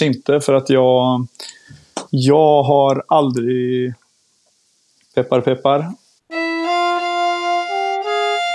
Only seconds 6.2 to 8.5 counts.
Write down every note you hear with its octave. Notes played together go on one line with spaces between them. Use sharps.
E4 E5
F4 F5
F4 F5
G4
G#4 F5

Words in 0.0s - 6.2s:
inte, för att jag... Jag har aldrig... Peppar, peppar.